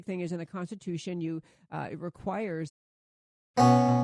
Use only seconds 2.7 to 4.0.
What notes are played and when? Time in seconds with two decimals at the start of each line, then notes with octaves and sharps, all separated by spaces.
3.58 B2 B3 C#4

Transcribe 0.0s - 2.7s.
thing is in the Constitution, you uh, it requires